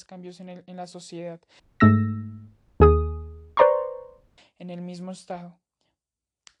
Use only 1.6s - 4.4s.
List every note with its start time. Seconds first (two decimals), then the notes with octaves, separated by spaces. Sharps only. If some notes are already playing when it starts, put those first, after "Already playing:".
1.80 G#2 A3 E6 A#6
2.80 D#2 G#4 D#6
3.57 B4 C5 D5 A#5 C6 C#6